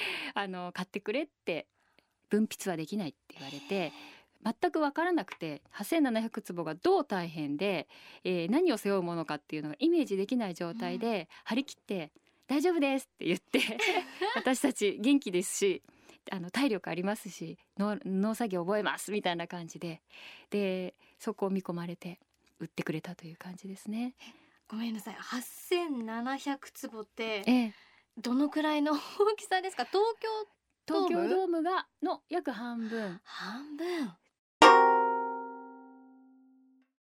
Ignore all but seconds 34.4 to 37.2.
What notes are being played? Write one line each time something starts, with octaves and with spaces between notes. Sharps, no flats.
C4 F#4 G4 A#4